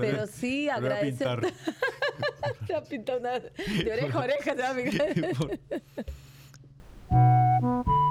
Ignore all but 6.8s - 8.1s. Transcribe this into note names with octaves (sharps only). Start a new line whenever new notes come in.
B2 D#4 F#5
B3
D3 B5